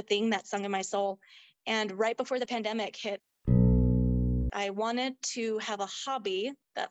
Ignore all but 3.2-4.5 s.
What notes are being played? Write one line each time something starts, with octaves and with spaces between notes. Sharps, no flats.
B1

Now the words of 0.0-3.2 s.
thing that sung in my soul. And right before the pandemic hit,